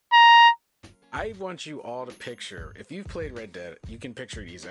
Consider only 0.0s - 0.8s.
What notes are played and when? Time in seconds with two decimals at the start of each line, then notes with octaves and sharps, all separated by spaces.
0.13 A#5